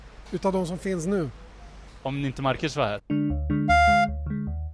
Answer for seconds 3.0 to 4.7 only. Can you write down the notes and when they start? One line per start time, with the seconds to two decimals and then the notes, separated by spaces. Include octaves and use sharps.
3.10 D3 G#3 D4
3.30 D2
3.50 D3 G#3 D4
3.69 D2 F5
3.88 D3 G#3
4.08 D2
4.26 D3 G#3
4.47 D#2